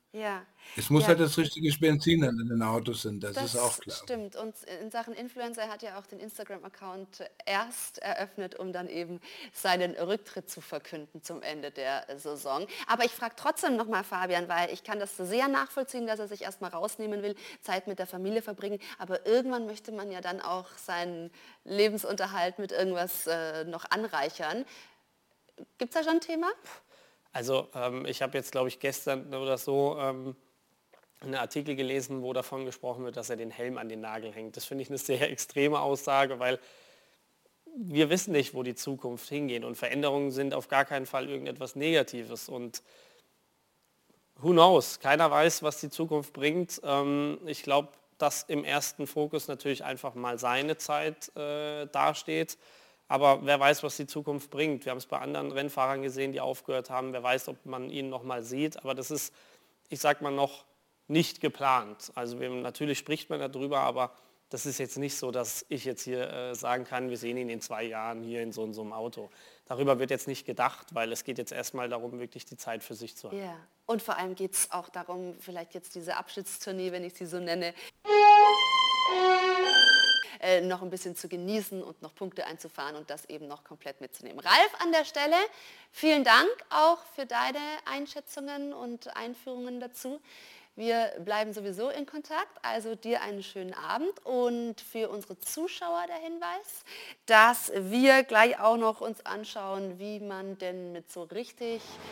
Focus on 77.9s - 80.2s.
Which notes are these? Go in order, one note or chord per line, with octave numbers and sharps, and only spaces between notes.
G#4
C6
F#4
G6